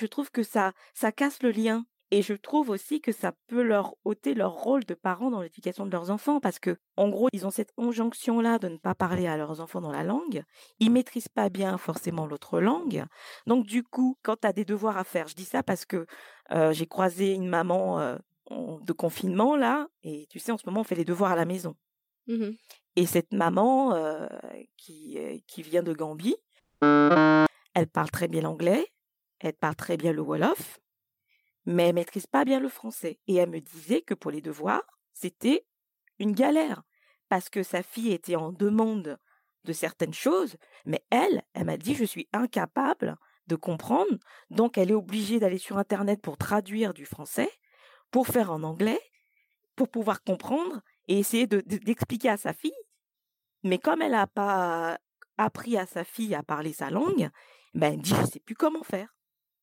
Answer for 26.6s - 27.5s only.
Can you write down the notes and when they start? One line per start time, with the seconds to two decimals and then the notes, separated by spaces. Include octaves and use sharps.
26.82 D3
27.10 F3
27.16 D#3